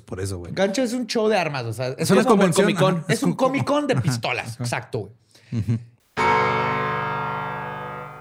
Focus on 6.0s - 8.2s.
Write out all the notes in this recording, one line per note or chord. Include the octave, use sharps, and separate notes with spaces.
G1 B2 A4 A#5 C6 C#7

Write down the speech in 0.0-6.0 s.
por eso, güey. Gancho es un show de armas, o sea, es, Es una convención, Comic Con. Es un Comic Con de pistolas, exacto, güey.